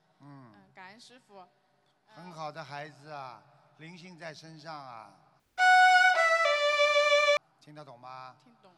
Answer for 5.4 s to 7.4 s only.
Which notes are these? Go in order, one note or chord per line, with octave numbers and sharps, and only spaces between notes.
F#5
E5
D5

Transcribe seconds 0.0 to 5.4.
嗯，嗯，感恩师傅。很好的孩子啊，灵性在身上啊，